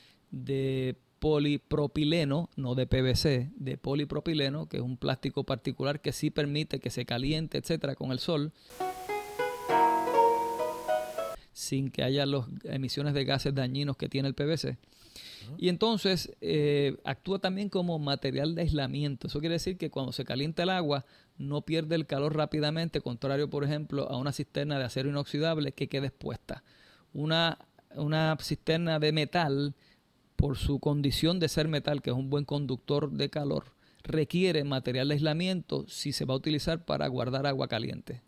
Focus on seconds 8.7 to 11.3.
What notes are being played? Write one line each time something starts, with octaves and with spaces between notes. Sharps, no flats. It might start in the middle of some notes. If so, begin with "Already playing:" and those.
Already playing: B3
F#4
G#4
G#4 B4
A#2 F#3 A#3 E4 F#4 A#4
B4
A#4 C#5
B4 D#5
D#5 F#5
C#5 E5